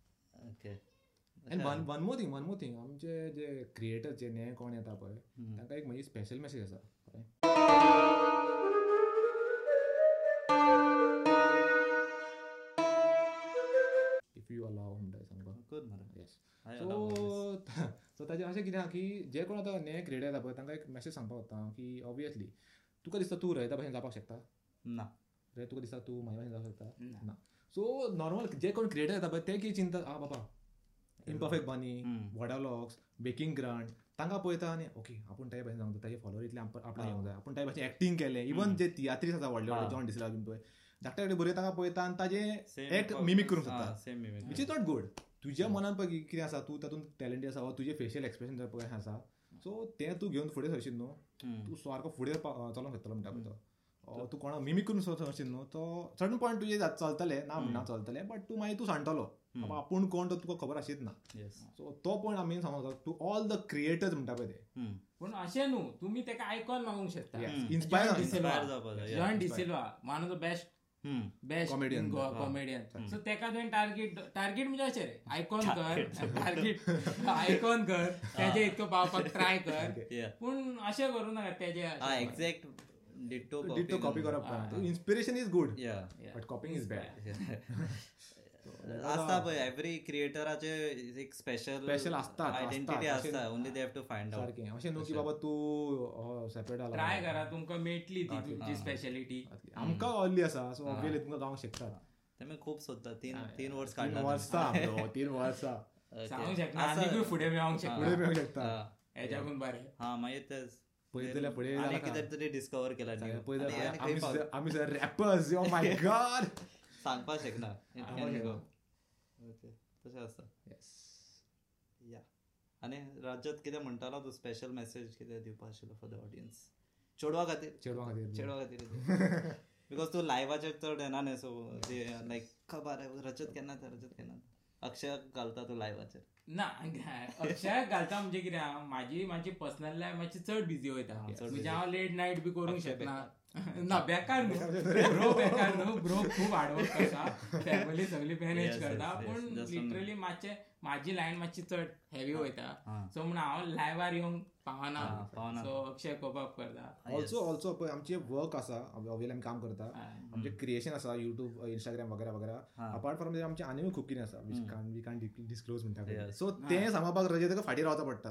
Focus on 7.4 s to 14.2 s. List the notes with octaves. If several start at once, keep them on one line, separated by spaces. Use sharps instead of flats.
E4 B4
D#4
D4 A#4
D#4
B4
A#4
B4
A#4
G4
G#4
G#4
A4
A4
A#4
A#4
B4
D5
C#5
D5
D#5
D5
D4 C5
C5
B4
A#4
D#4 B4
E4
B4
C5
C5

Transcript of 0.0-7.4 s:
ओके आनी one one more thing one more thing आमचे जे क्रिएटर जे नवे कोण येता पळय तांकां एक म्हजी स्पेशल मेसेज आसा कळ्ळें